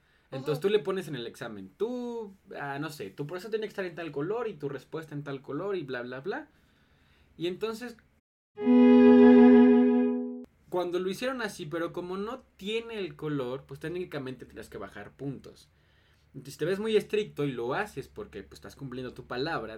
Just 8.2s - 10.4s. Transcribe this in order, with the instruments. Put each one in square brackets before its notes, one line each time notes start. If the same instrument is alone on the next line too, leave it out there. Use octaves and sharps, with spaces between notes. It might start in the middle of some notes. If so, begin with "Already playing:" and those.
[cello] B3 G#4